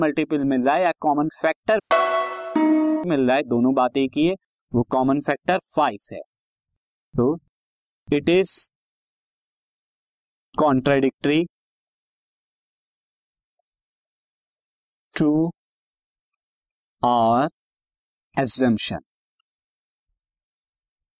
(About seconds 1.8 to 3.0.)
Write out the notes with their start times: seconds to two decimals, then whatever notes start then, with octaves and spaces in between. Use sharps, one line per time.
1.91 F#4 E5
2.55 D#4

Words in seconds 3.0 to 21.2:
मिल रहा है, दोनों बातें की है वो कॉमन फैक्टर फाइव है। तो it is contradictory to our assumption